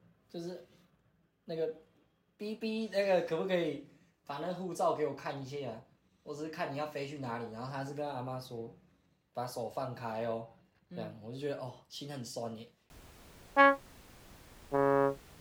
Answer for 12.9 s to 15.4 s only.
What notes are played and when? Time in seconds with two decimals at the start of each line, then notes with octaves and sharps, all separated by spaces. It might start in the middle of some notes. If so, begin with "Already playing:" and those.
13.57 C#4
14.73 C#3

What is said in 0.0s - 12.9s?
就是那个 B B 那个可不可以 把那个护照给我看一下、啊？我只是看你要飞去哪里，然后他是跟他阿妈说，把手放开哦，这样、我就觉得哦心很酸耶，